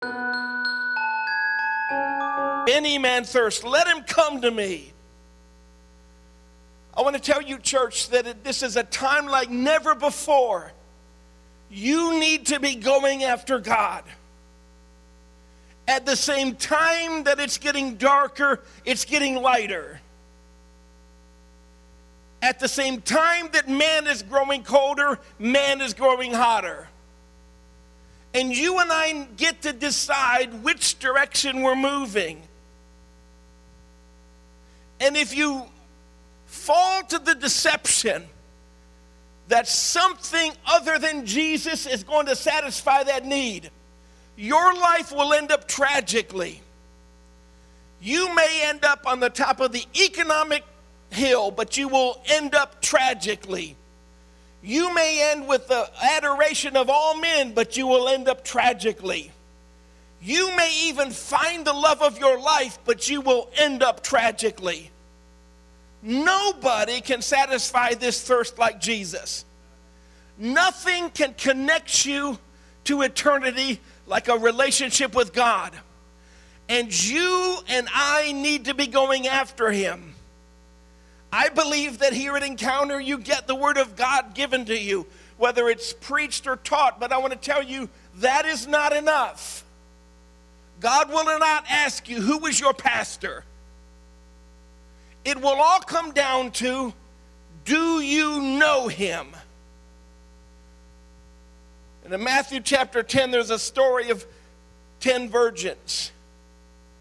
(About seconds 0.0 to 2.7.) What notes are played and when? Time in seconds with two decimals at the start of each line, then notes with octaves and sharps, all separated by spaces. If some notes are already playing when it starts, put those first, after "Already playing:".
0.02 B3 F#6
0.34 F#6
0.65 F#6
0.97 A5
1.27 G#6
1.59 A5
1.89 C#4 G#5
2.20 D6
2.37 C#4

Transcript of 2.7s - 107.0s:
any man thirst, let him come to me. I want to tell you, church, that this is a time like never before. You need to be going after God. At the same time that it's getting darker, it's getting lighter. At the same time that man is growing colder, man is growing hotter. And you and I get to decide which direction we're moving. And if you fall to the deception that something other than Jesus is going to satisfy that need, your life will end up tragically. You may end up on the top of the economic hill, but you will end up tragically. You may end with the adoration of all men, but you will end up tragically. You may even find the love of your life, but you will end up tragically. Nobody can satisfy this thirst like Jesus. Nothing can connect you to eternity like a relationship with God. And you and I need to be going after Him. I believe that here at Encounter, you get the Word of God given to you, whether it's preached or taught. But I want to tell you that is not enough. God will not ask you, Who is your pastor? It will all come down to, Do you know him? And in Matthew chapter 10, there's a story of 10 virgins.